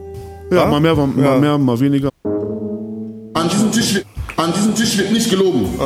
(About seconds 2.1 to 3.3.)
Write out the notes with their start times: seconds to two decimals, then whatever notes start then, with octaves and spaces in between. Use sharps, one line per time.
2.25 G#2 G#3
2.42 A2 A3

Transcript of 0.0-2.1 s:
Ja, Ja? mal mehr, mal, Ja. mal mehr, mal weniger.